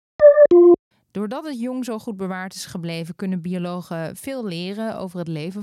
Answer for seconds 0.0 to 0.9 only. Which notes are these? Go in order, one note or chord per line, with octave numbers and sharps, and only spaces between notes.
D5
F4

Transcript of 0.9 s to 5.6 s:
Doordat het jong zo goed bewaard is gebleven, kunnen biologen veel leren over het leven